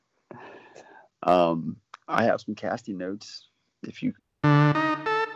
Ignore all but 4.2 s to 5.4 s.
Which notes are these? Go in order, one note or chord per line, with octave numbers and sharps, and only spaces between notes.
D3
D#4
A4